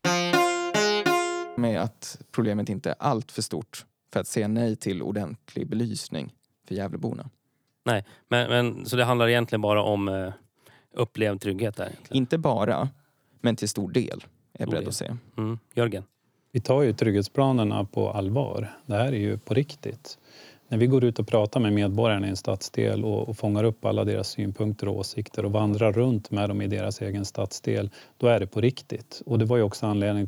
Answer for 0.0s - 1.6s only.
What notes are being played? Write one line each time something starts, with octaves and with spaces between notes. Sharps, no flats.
F3
F4
G#3
F4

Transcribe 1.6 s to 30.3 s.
mig att problemet inte är allt för stort för att säga nej till ordentlig belysning för Gävleborna. Nej, men, men så det handlar egentligen bara om eh, upplevd trygghet där. egentligen. Inte bara, men till stor del är jag beredd att säga. Mm. Jörgen? Vi tar ju trygghetsplanerna på allvar. Det här är ju på riktigt. När vi går ut och pratar med medborgarna i en stadsdel och, och fångar upp alla deras synpunkter och åsikter och vandrar runt med dem i deras egen stadsdel, då är det på riktigt. Och det var ju också anledningen